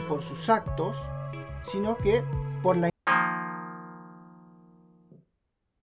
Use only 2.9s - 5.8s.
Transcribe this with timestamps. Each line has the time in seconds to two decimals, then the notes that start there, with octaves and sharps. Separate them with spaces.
3.07 D#3 F3 A#3